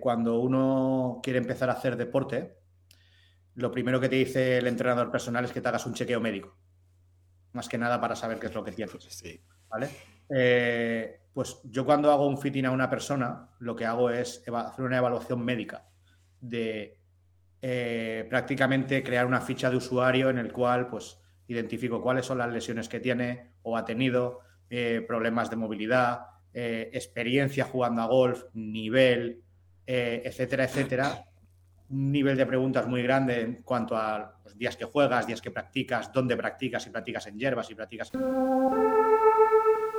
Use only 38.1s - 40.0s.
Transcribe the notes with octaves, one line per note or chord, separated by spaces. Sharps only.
C4
A4